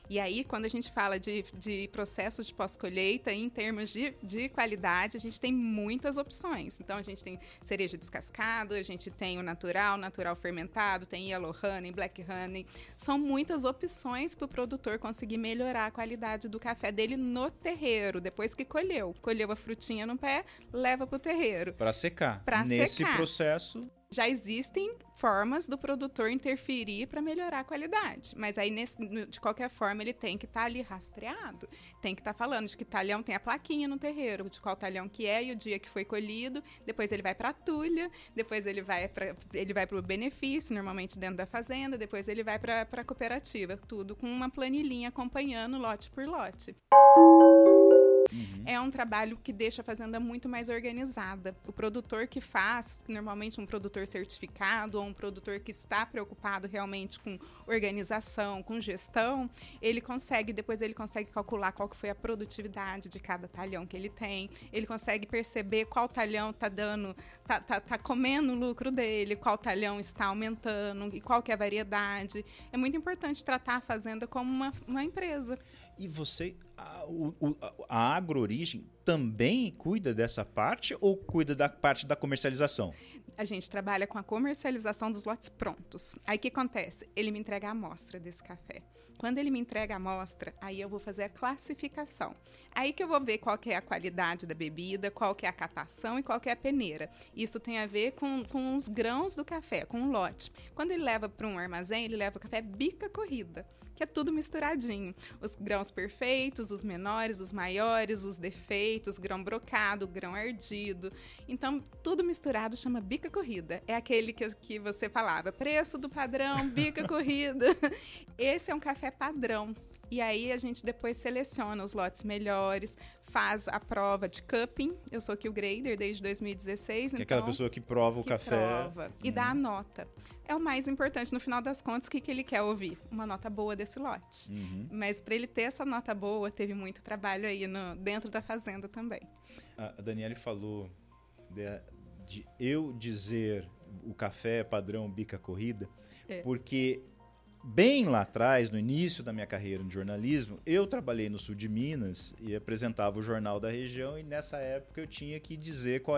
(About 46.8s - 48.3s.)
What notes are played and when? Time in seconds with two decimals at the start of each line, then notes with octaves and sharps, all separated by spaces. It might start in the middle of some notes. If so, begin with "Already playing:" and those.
46.92 C#5 G#5 C6
47.16 E4
47.40 C#5
47.66 G4
47.91 C5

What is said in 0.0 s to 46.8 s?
E aí, quando a gente fala de, de processo de pós-colheita, em termos de, de qualidade, a gente tem muitas opções. Então, a gente tem cereja descascado, a gente tem o natural, natural fermentado, tem yellow honey, black honey. São muitas opções para o produtor conseguir melhorar a qualidade do café dele no terreiro, depois que colheu. Colheu a frutinha no pé, leva para o terreiro. Para secar. Pra Nesse secar. processo, já existem formas do produtor interferir para melhorar a qualidade. Mas aí, nesse, de qualquer forma, ele tem que estar tá ali rastreado. Tem que estar tá falando de que talhão tem a plaquinha no terreiro, de qual talhão que é e o dia que foi colhido. Depois ele vai para a tulha, depois ele vai para ele vai o benefício, normalmente dentro da fazenda, depois ele vai para a cooperativa. Tudo com uma planilhinha acompanhando lote por lote.